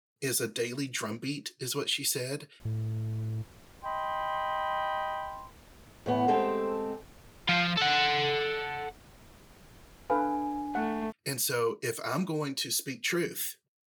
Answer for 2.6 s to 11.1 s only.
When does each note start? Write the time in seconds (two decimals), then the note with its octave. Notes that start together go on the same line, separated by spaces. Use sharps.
2.65 A2
3.83 D#5 G5 B5 C6
6.06 A2 E3 B3
6.28 G#3 A3 C4 G4 A4 C5
7.49 F3 F4
7.77 A4 F#5
10.10 D4 A4 B4 F5 G#5
10.75 A3 F#5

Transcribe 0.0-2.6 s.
is a daily drumbeat, is what she said.